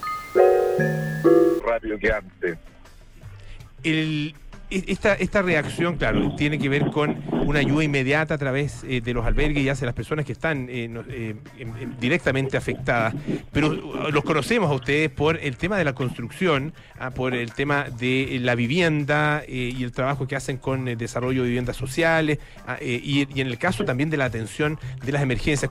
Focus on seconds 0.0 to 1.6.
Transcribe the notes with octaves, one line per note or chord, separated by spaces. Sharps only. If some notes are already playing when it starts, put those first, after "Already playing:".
D#6 C7
F#4 G#4 A#4 B4 C#5 F#5
D#3 G#6 A6
E4 F4 G4 B4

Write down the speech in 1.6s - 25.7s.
rápido que antes. El, esta, reacción, claro, tiene que ver con una ayuda inmediata a través eh, de los albergues y hacia las personas que están eh, directamente afectadas. Pero uh, los conocemos a ustedes por el tema de la construcción, ah, por el tema de la vivienda y el trabajo que hacen con el desarrollo de viviendas sociales ah, y, y en el caso también de la atención de las emergencias.